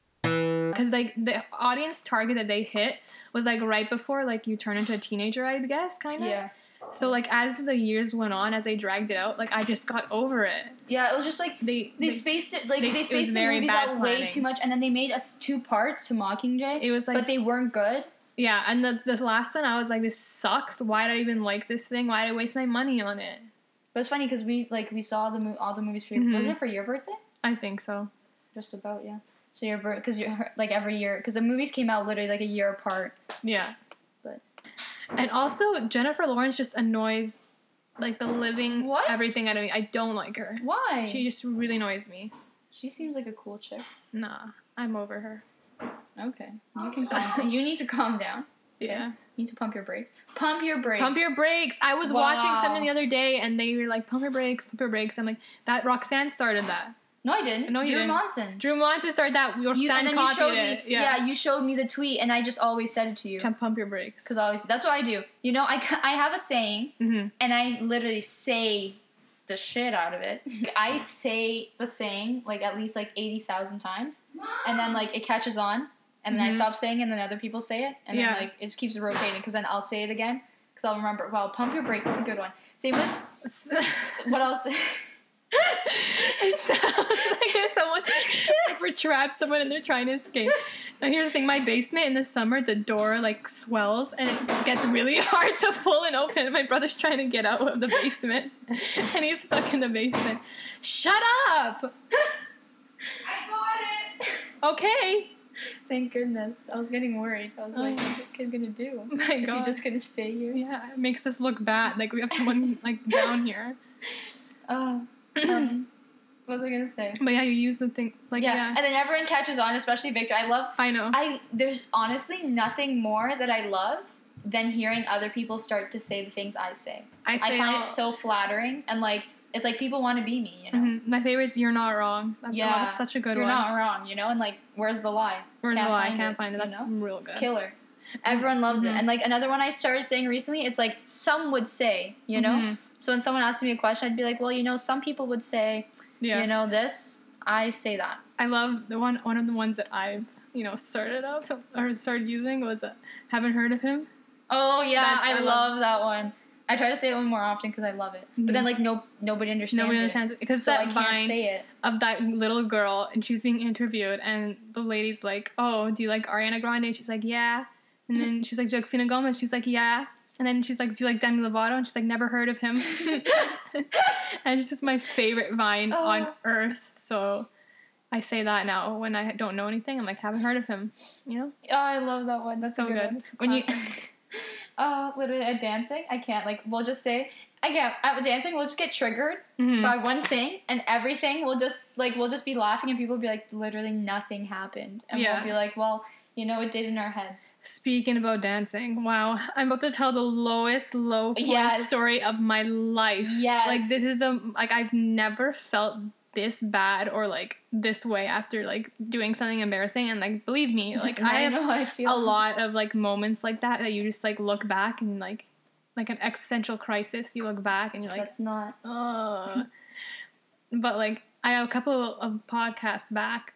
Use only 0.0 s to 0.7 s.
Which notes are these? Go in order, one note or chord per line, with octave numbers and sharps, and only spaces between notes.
E3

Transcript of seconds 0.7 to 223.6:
because like the audience target that they hit was like right before like you turn into a teenager, I guess, kind of. Yeah. So like as the years went on, as they dragged it out, like I just got over it. Yeah, it was just like They they they- spaced it like they- they, spaced the movies out way too much, and then they made us two parts to Mockingjay. it was like but they weren't good. yeah, and the the last one I was like, this sucks. Why did I even like this thing? Why did I waste my money on it? But it's funny because we like we saw the mo- all the movies for your Mhm. was it for your birthday? I think so. Just about yeah. So your birth because you're like every year because the movies came out literally like a year apart. Yeah. But- and also Jennifer Lawrence just annoys like the living What? everything out of me. I don't like her. Why? She just really annoys me. she seems like a cool chick. Nah, I'm over her. Okay, you can calm. you need to calm down. Yeah. You need to pump your brakes. Pump your brakes. Pump your brakes. I was watching something the other day and they were like, pump your brakes, pump your brakes. I'm like, that Roxanne started that. No, I didn't. No, you Drew didn't. Monson. Drew Monson started that. Roxanne You, and then you showed it. me. Yeah. Yeah. you showed me the tweet, and I just always said it to you. To pump your brakes. Because always that's what I do. You know, I, I have a saying, hmm and I literally say the shit out of it. I say the saying like at least like eighty thousand times, and then like it catches on, and then I Mhm. stop saying, it, and then other people say it, and Yeah. then like it just keeps rotating. Because then I'll say it again, because I'll remember. Well, pump your brakes. That's a good one. Same with what else? It sounds like there's someone like we're trapped someone and they're trying to escape. Now here's the thing: my basement in the summer, the door like swells and it gets really hard to pull and open. And my brother's trying to get out of the basement, and he's stuck in the basement. Shut up! I got it. Okay. Thank goodness. I was getting worried. I was like, Oh. what's this kid gonna do? My Is God. he just gonna stay here? Yeah, it makes us look bad. Like we have someone like down here. Uh, um, what was I gonna say? But yeah, you use the thing like yeah. yeah. and then everyone catches on, especially Victor. I love. I know. I there's honestly nothing more that I love than hearing other people start to say the things I say. I, I find all- it so flattering, and like it's like people want to be me. You know. Mhm. My favorite's "You're Not Wrong." That's, Yeah. that's such a good one. You're not wrong, you know, and like, where's the lie? Where's Can't the lie? find Can't it, find it. you That's know? real It's good. killer. Everyone loves Mhm. it. And like another one I started saying recently, it's like some would say, you know? Mhm. So when someone asks me a question, I'd be like, well, you know, some people would say, Yeah. you know, this. I say that. I love the one. One of the ones that I, you know, started up or started using was uh, "Haven't heard of him." Oh yeah, I, I love, love- that one. I try to say it one more often because I love it. But then Mhm. like no nobody understands Nobody it. understands it because So I that can't vine say it. of that little girl and she's being interviewed and the lady's like, "Oh, do you like Ariana Grande?" And she's like, "Yeah." And then she's like, "Do you like Selena Gomez?" She's like, "Yeah." And then she's like, "Do you like Demi Lovato?" And she's like, "Never heard of him." and it's just my favorite vine Oh. on earth. So I say that now when I don't know anything. I'm like, "Haven't heard of him," you know? Oh, I love that one. That's So good. good. when you, uh, literally at dancing, I can't like. We'll just say I can't at dancing. We'll just get triggered Mhm. by one thing, and everything will just like we'll just be laughing, and people will be like, literally nothing happened, and Yeah. we'll be like, well, you know, it did in our heads. Speaking about dancing, wow, I'm about to tell the lowest low point Yes. story of my life. Yes. Like this is the like I've never felt this bad or like this way after like doing something embarrassing and like believe me, like I have know how I feel a lot of like moments like that that you just like look back and like like an existential crisis, you look back and you're like That's not. Ugh. but like I have a couple of podcasts back.